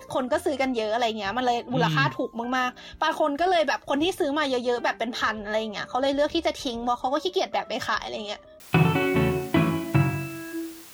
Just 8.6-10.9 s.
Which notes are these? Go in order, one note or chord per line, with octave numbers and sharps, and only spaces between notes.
F#2 C#3 E3 F#4
A4
C#4 F#4
E2 C#3 A3 C#4
F#2 E3 A3 C#4 E4
F#2 C#3 E4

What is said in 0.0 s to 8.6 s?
คนก็ซื้อกันเยอะอะไรเงี้ยมันเลยมูลค่าถูกมากๆบางคนก็เลยแบบคนที่ซื้อมาเยอะๆแบบเป็นพันอะไรเงี้ยเขาเลยเลือกที่จะทิ้งเพราะเขาก็ขี้เกียจแบบไปขายอะไรเงี้ย